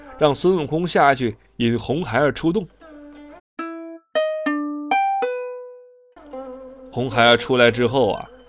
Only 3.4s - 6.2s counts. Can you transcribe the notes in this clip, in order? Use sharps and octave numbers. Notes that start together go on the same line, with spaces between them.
E4
D#5
D4
G5
B4